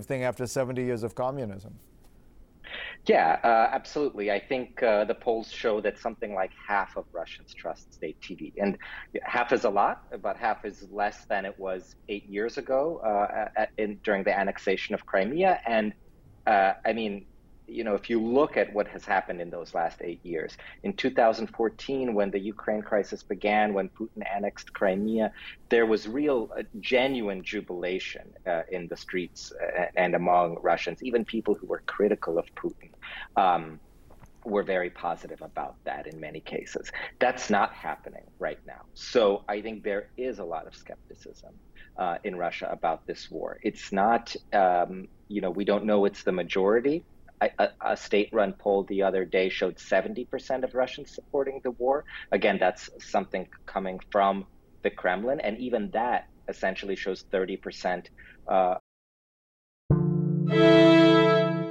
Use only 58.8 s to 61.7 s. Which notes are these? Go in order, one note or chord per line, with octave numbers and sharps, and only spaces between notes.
D3 F3
E4 A4 E5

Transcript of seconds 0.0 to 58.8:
of thing after 70 years of communism. Yeah, uh, absolutely. I think uh, the polls show that something like half of Russians trust state TV, and half is a lot, but half is less than it was eight years ago uh, at, in, during the annexation of Crimea. And uh, I mean, you know, if you look at what has happened in those last eight years, in 2014, when the Ukraine crisis began, when Putin annexed Crimea, there was real, uh, genuine jubilation uh, in the streets uh, and among Russians, even people who were critical of Putin. Um, were very positive about that in many cases. That's not happening right now. So I think there is a lot of skepticism uh, in Russia about this war. It's not, um, you know, we don't know it's the majority, a, a state-run poll the other day showed 70% of Russians supporting the war. Again, that's something coming from the Kremlin, and even that essentially shows 30% uh,